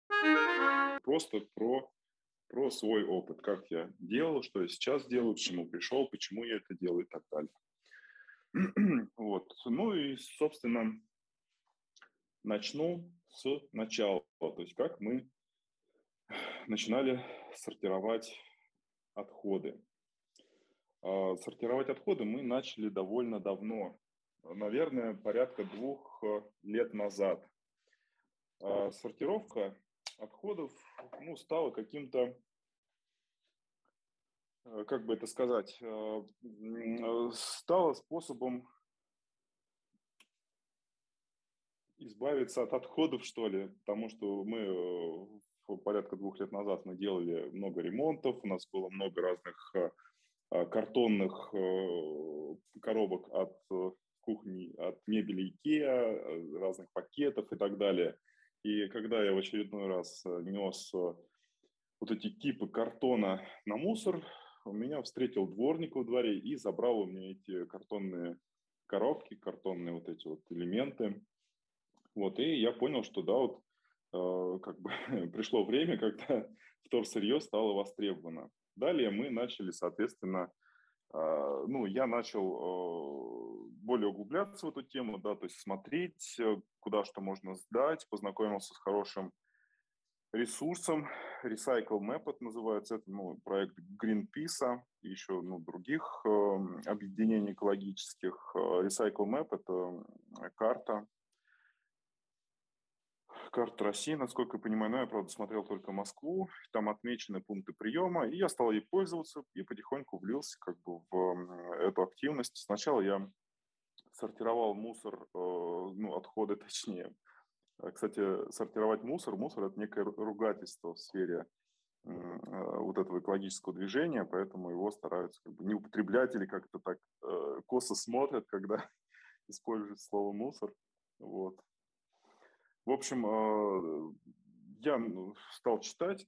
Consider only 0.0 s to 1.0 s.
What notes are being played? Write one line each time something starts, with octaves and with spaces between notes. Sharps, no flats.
G#4
D#4
A#4
F4
C#4